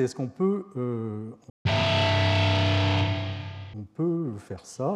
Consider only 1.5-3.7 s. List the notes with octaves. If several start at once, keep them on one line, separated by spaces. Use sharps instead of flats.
G2 E4